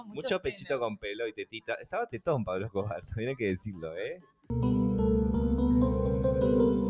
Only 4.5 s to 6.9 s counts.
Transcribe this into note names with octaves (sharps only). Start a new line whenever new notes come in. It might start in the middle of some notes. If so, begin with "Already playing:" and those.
Already playing: C#2 B2 A#3 A4 A#4
G3 B3 B4
C#2 A3 A4
C#2 A#3 A#4
B3 B4
B2
C4 C5
C#2 C4 C5
C4 C5
G3 B3 B4
A#3 A#4